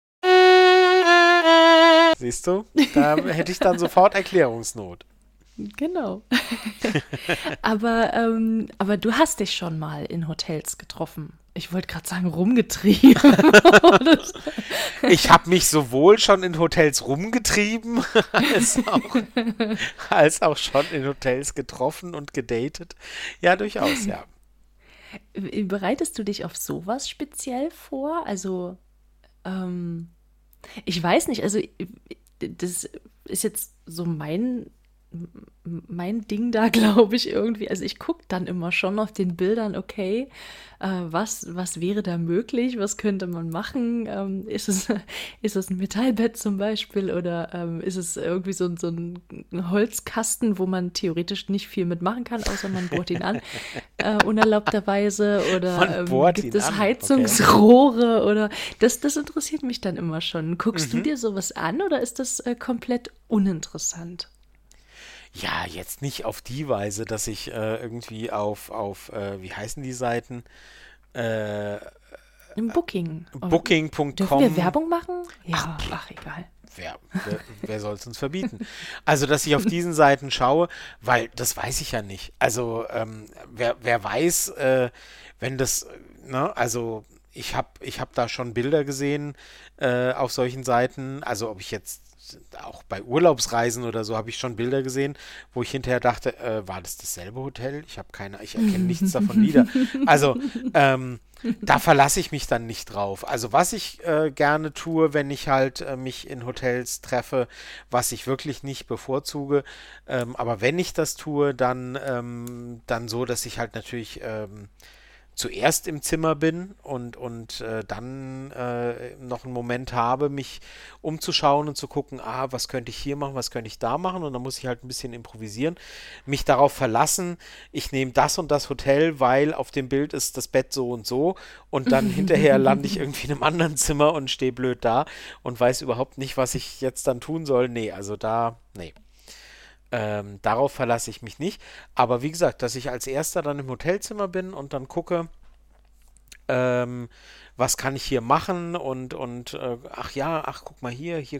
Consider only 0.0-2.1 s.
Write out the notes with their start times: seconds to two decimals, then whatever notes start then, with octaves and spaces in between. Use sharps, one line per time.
0.25 F#4
1.04 F4
1.44 E4